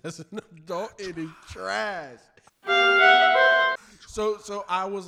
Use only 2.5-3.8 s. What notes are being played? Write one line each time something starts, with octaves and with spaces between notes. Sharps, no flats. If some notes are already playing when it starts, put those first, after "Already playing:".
G4 F5
E5 F#5
C5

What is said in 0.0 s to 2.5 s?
as an adult, it is trash."